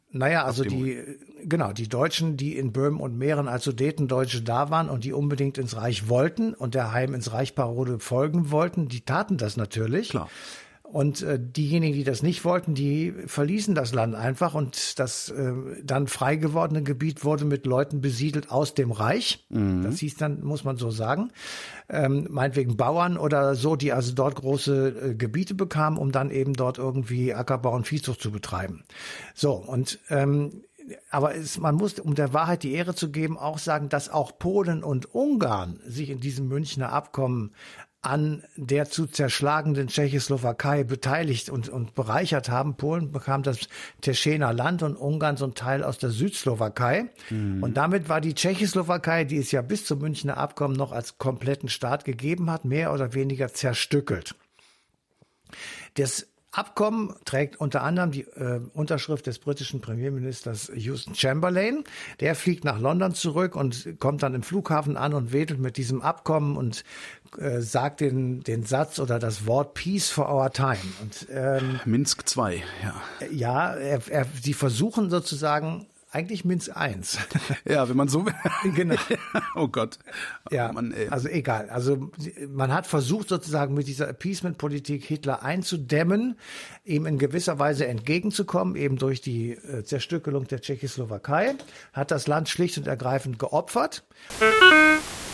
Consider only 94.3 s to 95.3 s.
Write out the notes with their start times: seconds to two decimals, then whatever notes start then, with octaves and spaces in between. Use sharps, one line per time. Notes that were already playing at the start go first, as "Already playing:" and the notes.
94.41 A3
94.51 A4
94.61 F#4
94.71 D#4